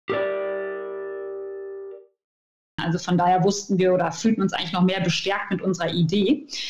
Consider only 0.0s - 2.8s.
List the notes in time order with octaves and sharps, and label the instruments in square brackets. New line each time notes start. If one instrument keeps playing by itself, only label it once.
[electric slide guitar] G4 A#4 D5